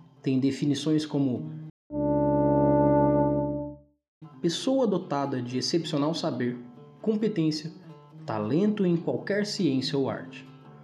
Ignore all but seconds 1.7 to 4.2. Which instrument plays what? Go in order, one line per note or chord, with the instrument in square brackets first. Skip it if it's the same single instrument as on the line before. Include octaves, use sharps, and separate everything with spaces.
[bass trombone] C#2 [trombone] D4